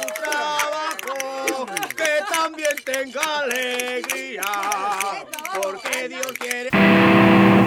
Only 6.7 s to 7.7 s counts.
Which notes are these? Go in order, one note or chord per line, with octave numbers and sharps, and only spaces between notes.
A#2 G3 E4 G4 B4 E5